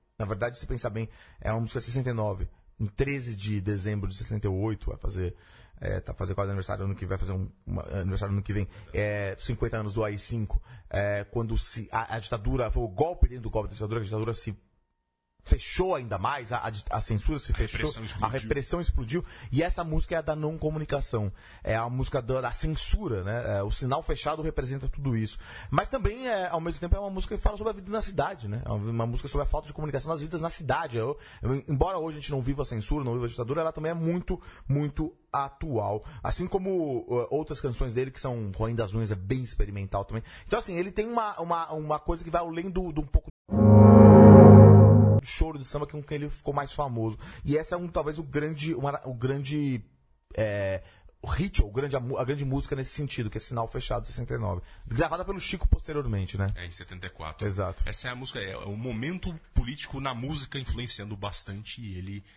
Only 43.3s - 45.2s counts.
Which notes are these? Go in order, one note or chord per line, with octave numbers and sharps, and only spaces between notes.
D#2 G#2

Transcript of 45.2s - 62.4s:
do choro de samba, que com quem ele ficou mais famoso. E essa é um, talvez o grande, uma, o grande é, o hit, ou grande, a, grande música nesse sentido, que é Sinal Fechado 69. Gravada pelo Chico posteriormente, né? É, em 74. Exato. Essa é a música, é, é o momento político na música influenciando bastante e ele